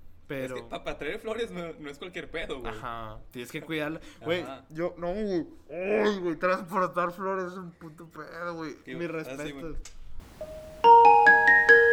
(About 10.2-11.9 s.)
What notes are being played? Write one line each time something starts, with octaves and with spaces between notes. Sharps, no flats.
D#5
A#4 A#5
G#5
D#5 G#6
A#6
A#4 G#6